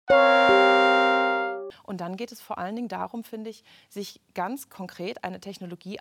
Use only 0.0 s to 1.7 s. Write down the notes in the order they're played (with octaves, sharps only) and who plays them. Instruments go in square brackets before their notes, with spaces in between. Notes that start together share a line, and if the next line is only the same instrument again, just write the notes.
[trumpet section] C4 A#4 F5 [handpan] C#5
[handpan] G4